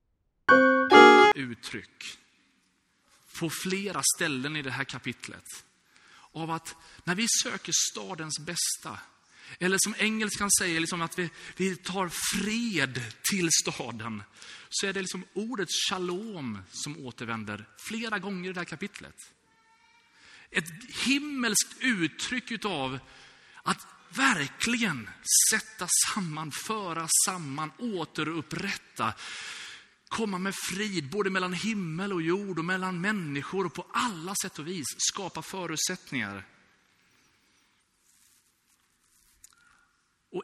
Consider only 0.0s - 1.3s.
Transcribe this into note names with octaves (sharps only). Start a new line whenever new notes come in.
C4 C#6 F#6 G6
A#3 D4 F#4 G#4 D6 F6